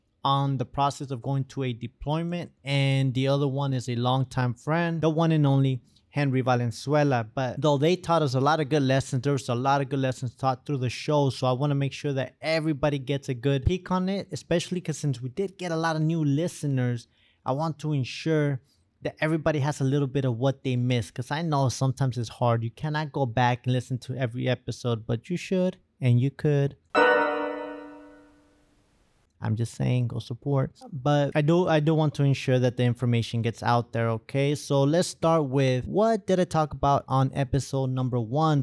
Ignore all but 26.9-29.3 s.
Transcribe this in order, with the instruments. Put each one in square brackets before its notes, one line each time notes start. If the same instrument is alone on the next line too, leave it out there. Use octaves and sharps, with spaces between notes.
[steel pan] D4 A#4 B4 D#5 F#5 E6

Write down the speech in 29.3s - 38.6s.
I'm just saying go support. But I do I do want to ensure that the information gets out there, okay? So let's start with what did I talk about on episode number 1?